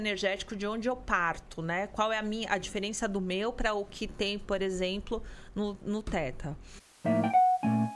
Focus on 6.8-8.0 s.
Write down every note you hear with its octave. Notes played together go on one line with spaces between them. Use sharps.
A2 F3 A#3 D#4 E5
G5
F#5
A#2 F#3 A3 C#4 G#5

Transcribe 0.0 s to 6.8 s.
energético de onde eu parto, né? Qual é a minha a diferença do meu para o que tem, por exemplo, no, no Teta.